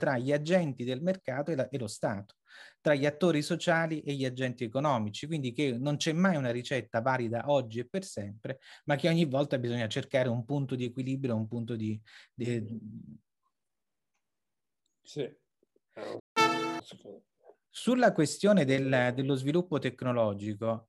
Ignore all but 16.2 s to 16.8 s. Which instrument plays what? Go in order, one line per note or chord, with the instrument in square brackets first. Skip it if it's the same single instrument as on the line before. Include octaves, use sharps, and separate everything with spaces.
[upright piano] C#3 E3 B3 E4 [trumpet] A4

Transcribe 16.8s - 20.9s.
sulla questione del, dello sviluppo tecnologico,